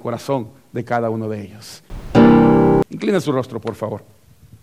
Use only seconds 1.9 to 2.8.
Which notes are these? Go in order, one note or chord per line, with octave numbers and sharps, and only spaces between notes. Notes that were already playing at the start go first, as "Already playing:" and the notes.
C3 E3 G3 A#3 D4